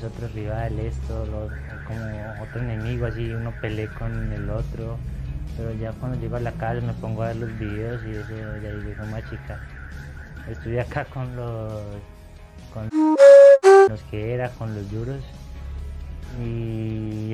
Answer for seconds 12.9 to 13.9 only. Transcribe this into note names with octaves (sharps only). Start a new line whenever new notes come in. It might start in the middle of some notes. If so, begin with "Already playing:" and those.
D#4
C#5
G4